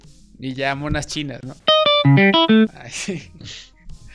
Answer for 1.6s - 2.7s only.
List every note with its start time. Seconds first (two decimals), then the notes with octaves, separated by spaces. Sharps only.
1.68 D#5
1.86 D5
2.05 C#3
2.17 G3
2.34 E4
2.49 A3